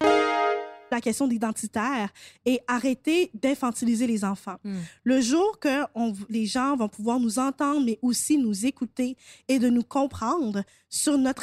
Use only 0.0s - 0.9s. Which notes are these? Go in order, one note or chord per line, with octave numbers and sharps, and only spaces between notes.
D#4 G#4 A#4 F5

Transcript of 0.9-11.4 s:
la question identitaire et arrêter d'infantiliser les enfants. Hmm. Le jour que on, les gens vont pouvoir nous entendre, mais aussi nous écouter et de nous comprendre sur notre